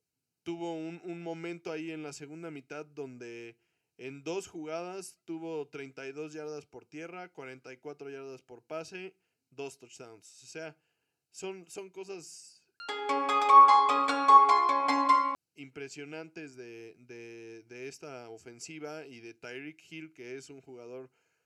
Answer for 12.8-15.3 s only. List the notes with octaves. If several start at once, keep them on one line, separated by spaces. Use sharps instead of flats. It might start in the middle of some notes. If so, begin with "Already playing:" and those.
Already playing: F6
G#4
C#4
G#4 D#6
D#6
C#4 C#6
G#4 C6
C#4 D#6
C#4 F6
G#4 C#6
F4 C6
C#4
C#4 C6
C#4 C6